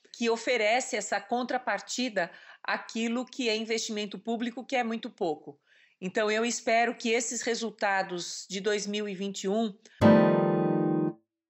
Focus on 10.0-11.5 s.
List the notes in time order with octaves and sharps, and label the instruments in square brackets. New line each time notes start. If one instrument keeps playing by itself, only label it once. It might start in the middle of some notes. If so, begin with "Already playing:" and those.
[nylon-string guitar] D#3 F3 G3 A3 B3 D#4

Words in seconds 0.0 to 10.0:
que oferece essa contrapartida àquilo que é investimento público, que é muito pouco. Então, eu espero que esses resultados de 2021